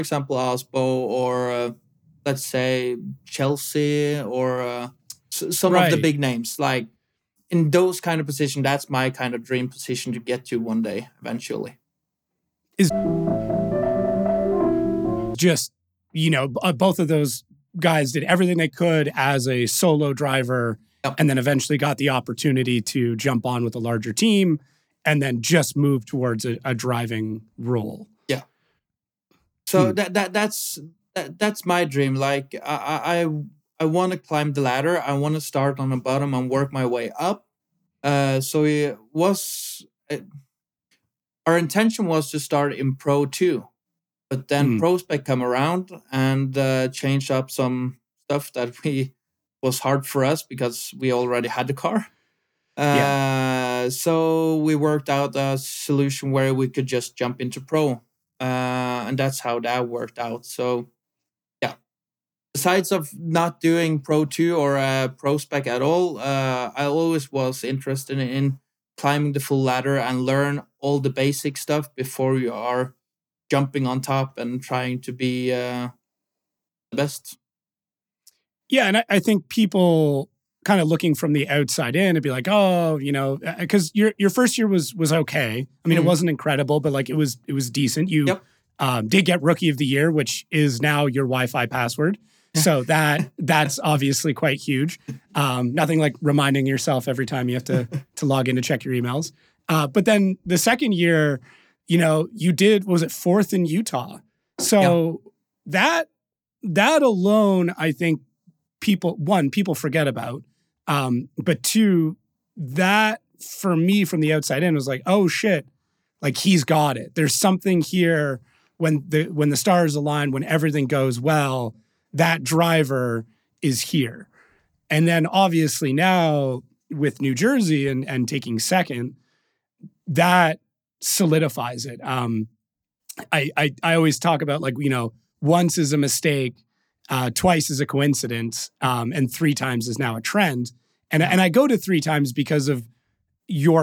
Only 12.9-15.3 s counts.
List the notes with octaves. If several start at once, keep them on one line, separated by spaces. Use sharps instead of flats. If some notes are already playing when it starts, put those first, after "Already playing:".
Already playing: G2 E5
E3 G3
A2 E5
E3 G3 E5
B2 D5
E5
G3 D5
E5
G2 D5
E5
F3 D5
G4
F4
B2 E4
G3
A2 F4